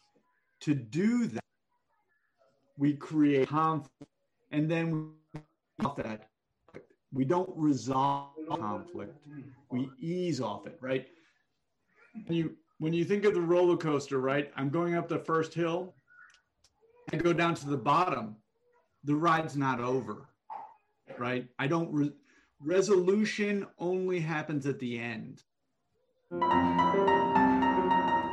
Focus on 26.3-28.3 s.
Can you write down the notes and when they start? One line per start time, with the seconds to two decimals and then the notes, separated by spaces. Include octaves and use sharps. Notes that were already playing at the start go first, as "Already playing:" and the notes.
Already playing: F3
26.42 B5
26.51 F2 A#5
26.79 B5
26.94 G3
27.07 A#5
27.35 C2 A5
27.62 A#5
27.77 F#3
27.91 A#5
28.08 A#5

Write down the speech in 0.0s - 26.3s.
To do that, we create conflict and then we off that. We don't resolve conflict. We ease off it, right? When you when you think of the roller coaster, right? I'm going up the first hill. I go down to the bottom. The ride's not over, right? I don't re- resolution only happens at the end.